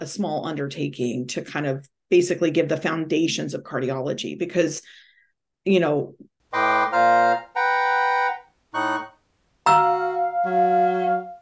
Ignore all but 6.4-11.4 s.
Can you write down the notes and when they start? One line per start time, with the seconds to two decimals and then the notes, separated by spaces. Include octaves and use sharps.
6.53 A2 B4 D#5 G5 C6 D6
6.93 A#2 F4 C5 F5 A#5 F6
7.56 B4 F#5 G5 A#5
8.74 A2 D#4 C#6 F#6
9.66 F#4 F5 A#5 E6
10.45 F#3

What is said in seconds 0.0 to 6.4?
a small undertaking to kind of basically give the foundations of cardiology because you know